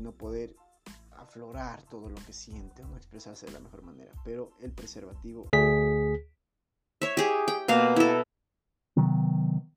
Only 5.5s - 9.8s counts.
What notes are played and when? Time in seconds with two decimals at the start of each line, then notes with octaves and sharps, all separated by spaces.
5.53 D2 G#4 B6
7.02 C#5 E5
7.17 G4 G#4
7.48 G5
7.68 B2 A#3 F5
7.96 E4 A4
8.97 C3 D#3 F#3 B3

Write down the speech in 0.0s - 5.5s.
no poder aflorar todo lo que siente o no expresarse de la mejor manera. Pero el preservativo